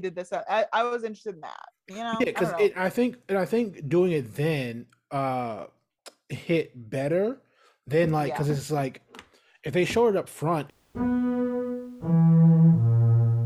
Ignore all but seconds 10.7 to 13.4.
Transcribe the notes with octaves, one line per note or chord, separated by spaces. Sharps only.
B3
E3
A#2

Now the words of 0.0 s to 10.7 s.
did this. I, I was interested in that, you know. yeah, I because it I think and I think doing it then uh hit better than like because Yeah. it's like if they showed it up front,